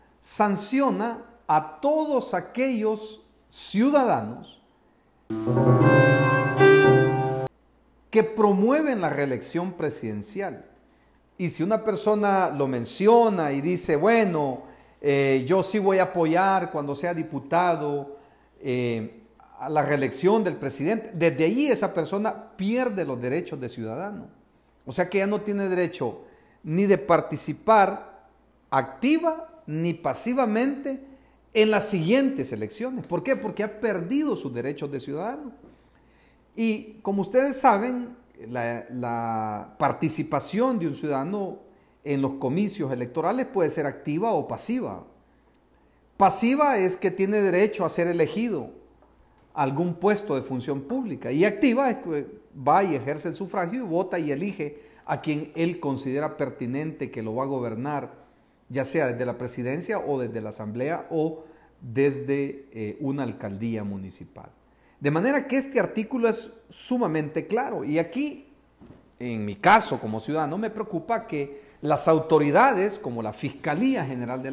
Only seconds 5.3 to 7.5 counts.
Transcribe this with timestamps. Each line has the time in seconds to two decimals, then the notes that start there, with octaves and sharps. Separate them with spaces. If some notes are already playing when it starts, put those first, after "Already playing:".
Already playing: A2
5.47 B2
5.57 C3
5.66 B2
5.80 D3
5.84 C#3 C5
6.59 D3 G4
6.84 C3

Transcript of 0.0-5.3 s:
sanciona a todos aquellos ciudadanos